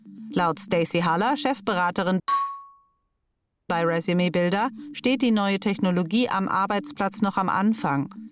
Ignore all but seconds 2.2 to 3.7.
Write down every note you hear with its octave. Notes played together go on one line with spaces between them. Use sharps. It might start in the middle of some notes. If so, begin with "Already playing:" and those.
C#6